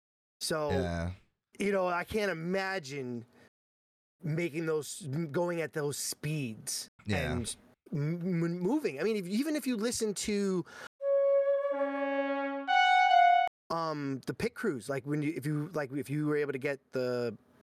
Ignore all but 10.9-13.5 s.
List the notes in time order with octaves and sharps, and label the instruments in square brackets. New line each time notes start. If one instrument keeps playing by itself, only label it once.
[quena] C#5
[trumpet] C#4
[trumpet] F#5 [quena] G5
[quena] F5 [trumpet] F#5